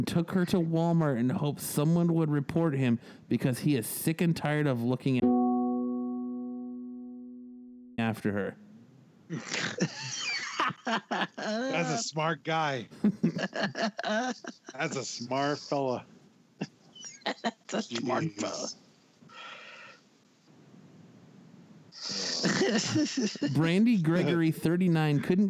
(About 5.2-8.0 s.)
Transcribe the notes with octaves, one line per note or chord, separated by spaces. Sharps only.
B3 F#4